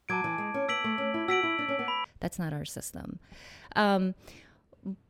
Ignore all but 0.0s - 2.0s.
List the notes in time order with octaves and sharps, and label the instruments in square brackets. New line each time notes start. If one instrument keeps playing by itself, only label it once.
[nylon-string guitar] F#3 [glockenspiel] A5 D6 G#6 D7
[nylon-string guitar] E3
G#3
C#4
[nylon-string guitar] B3 [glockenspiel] E6 B6 D7 F#7
[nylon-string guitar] A3
C#4
E4
[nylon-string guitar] F#4 [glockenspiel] E6 B6 D7 F#7
[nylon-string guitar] E4
D4
C#4
B3
[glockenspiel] B5